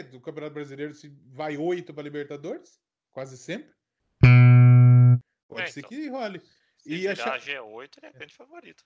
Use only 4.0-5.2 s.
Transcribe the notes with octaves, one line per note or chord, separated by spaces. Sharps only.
B2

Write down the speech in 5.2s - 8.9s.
pode é, ser então, que role. Se e a Chape... G8, ele é grande favorito.